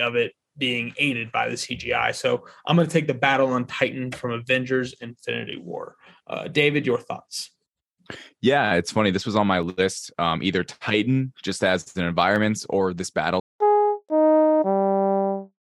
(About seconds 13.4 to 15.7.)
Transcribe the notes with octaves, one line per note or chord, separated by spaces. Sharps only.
G#4
D#4
G3